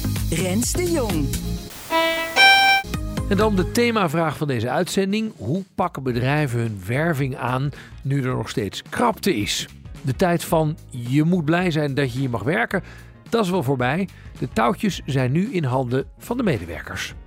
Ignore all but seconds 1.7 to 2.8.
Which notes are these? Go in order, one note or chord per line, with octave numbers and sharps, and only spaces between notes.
E4
G5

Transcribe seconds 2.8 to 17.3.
En dan de themavraag van deze uitzending. Hoe pakken bedrijven hun werving aan nu er nog steeds krapte is? De tijd van je moet blij zijn dat je hier mag werken, dat is wel voorbij. De touwtjes zijn nu in handen van de medewerkers.